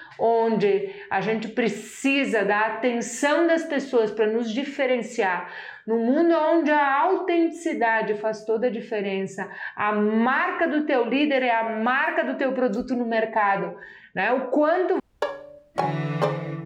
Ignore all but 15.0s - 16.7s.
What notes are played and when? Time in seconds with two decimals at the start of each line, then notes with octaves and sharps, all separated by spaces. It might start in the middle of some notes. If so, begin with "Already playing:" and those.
15.22 D3 C#5 D5
15.78 D3 E3 F#3 G#5
16.22 G#4 C5 D5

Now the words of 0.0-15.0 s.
onde a gente precisa da atenção das pessoas para nos diferenciar, num mundo onde a autenticidade faz toda a diferença, a marca do teu líder é a marca do teu produto no mercado né? O quanto